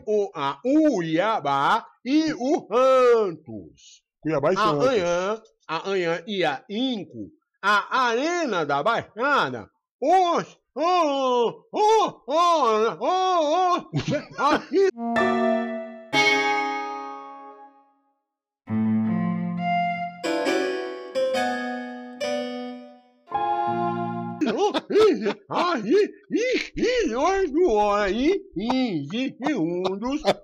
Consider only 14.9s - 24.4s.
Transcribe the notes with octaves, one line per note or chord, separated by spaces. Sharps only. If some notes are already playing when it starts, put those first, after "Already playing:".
A#3
F#4 E5 D6 A6
C#4 D#4 G#4
A2
F3
F5
D4 E4 F4 B4
C#4 E4 F#4 G4 B4 D5
C4
B3 D#5 F#5 G#5 A5
B3 D5
F4 A4 G#5 C6
A#2 F3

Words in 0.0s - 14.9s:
o, a Uiabá e o Santos. Cuiabá e Santos. Amanhã, amanhã e a Inco, a Arena da Baixada, os Oh, oh, oh, oh, oh,